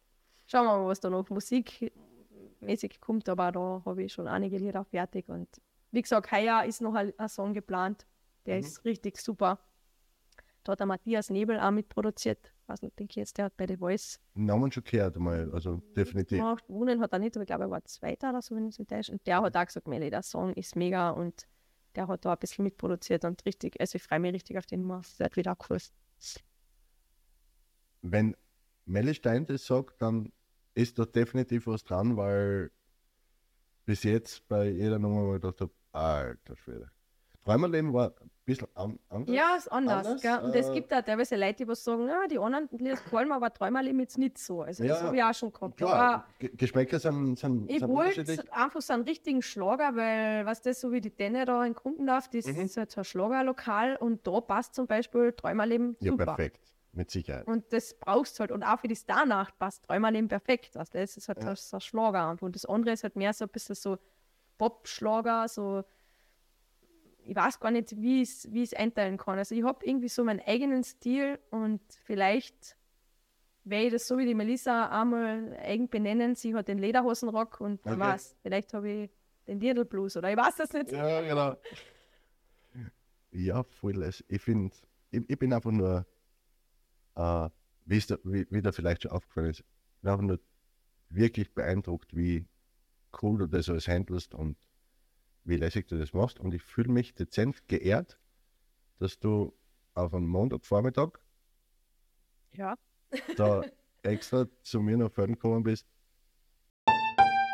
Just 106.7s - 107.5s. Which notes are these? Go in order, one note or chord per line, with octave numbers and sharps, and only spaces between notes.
A5
G5